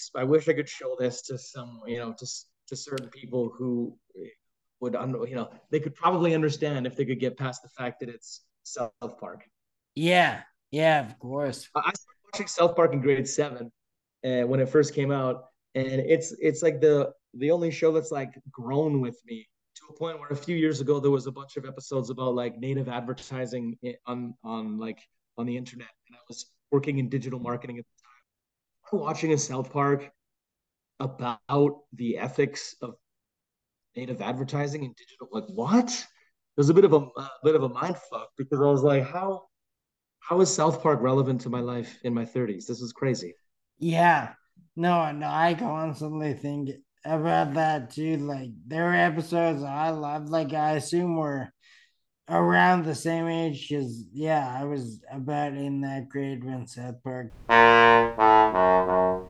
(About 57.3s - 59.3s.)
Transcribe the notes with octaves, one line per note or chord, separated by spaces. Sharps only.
A#2
A2
F#2
F#2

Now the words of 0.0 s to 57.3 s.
i wish i could show this to some you know to to certain people who would you know they could probably understand if they could get past the fact that it's South Park. Yeah, yeah, of course. I started watching South Park in grade seven, uh, when it first came out, and it's it's like the the only show that's like grown with me to a point where a few years ago there was a bunch of episodes about like native advertising on on like on the internet, and I was working in digital marketing at the time. Watching a South Park about the ethics of native advertising and digital. Like what? It was a bit of a, a bit of a mind fuck because I was like, how how is South Park relevant to my life in my 30s? This is crazy. Yeah. No, no, I constantly think about that too. Like there are episodes I love, like I assume we're around the same age because yeah, I was about in that grade when South Park